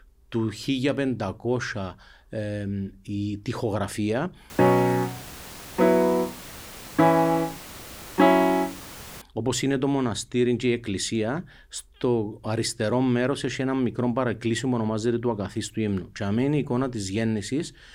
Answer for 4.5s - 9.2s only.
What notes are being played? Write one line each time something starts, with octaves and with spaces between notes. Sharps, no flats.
B2 F#3 C#4
F#3 B3 E4
E3 C#4 E4
F#3 C#4 E4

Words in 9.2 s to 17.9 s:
όπως είναι το μοναστήρι και η εκκλησία στο αριστερό μέρος έχει ένα μικρό παρακλήσιο που ονομάζεται του ακαθίστου ύμνου και αμένει η εικόνα της γέννησης